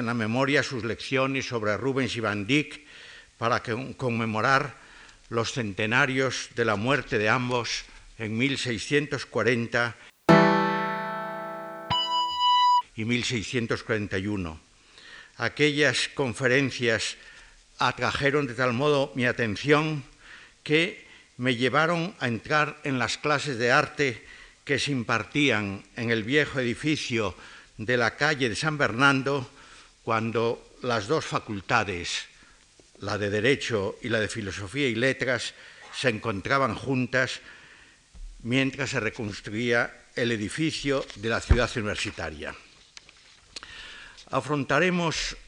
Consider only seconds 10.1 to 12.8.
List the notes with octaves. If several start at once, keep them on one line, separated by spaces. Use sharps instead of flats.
E3 G3 A3
B5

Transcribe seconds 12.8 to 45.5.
y 1641. Aquellas conferencias atrajeron de tal modo mi atención que me llevaron a entrar en las clases de arte que se impartían en el viejo edificio de la calle de San Bernardo cuando las dos facultades, la de Derecho y la de Filosofía y Letras, se encontraban juntas mientras se reconstruía el edificio de la ciudad universitaria. Afrontaremos